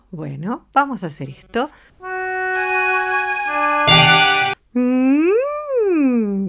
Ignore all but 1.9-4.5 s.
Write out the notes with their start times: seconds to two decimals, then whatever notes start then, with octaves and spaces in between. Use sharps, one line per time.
2.03 F#4
2.56 G#5
3.48 D4
3.88 G4 F5 F#5 G#5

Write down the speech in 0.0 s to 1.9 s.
Bueno, vamos a hacer esto.